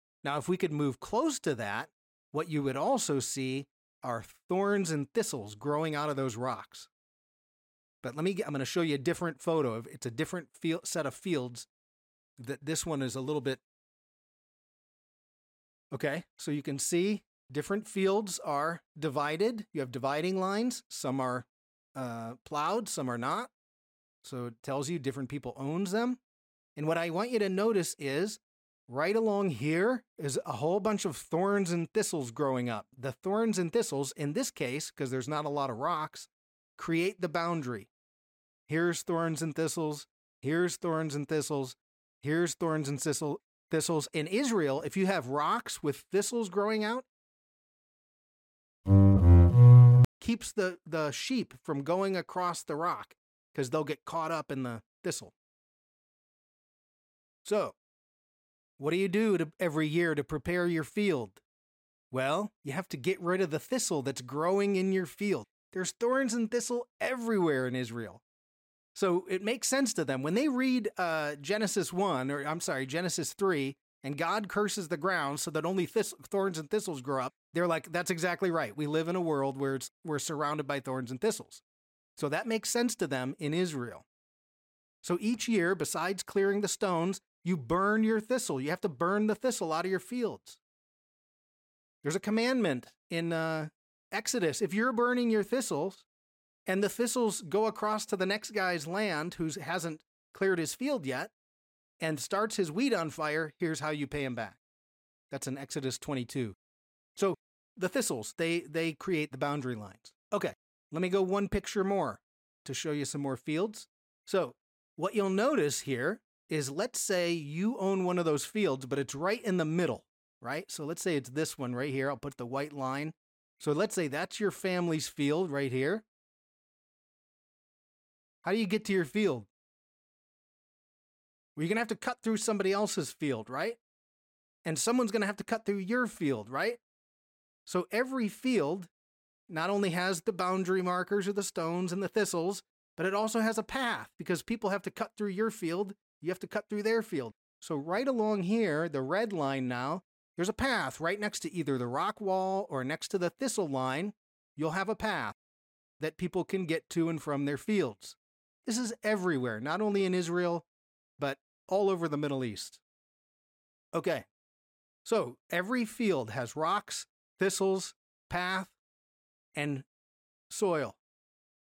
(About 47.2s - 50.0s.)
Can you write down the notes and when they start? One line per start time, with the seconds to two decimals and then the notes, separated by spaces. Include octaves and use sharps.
48.87 G2
49.20 F2
49.54 B2